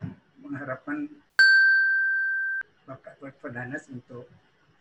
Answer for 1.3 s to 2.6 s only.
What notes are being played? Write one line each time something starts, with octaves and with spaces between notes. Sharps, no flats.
G6